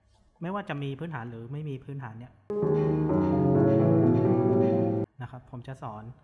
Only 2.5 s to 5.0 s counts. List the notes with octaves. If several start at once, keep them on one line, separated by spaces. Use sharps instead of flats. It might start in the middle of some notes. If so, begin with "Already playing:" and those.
Already playing: G#3
D#2
D#3
F#2
C#3
A2
E3
B2
G3
A2
F3